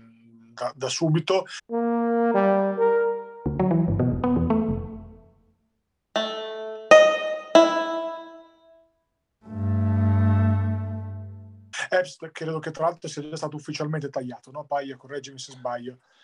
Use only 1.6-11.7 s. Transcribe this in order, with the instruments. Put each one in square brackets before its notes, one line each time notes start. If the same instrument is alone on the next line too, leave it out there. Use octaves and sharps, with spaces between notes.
[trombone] A#3
G3
A#4
[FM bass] D2
F#3
E3
G1
B2
E1
B3
E2
A3
F1
[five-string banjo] A3
D#5
E4
[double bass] G2 A3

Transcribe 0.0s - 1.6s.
da, da, subito.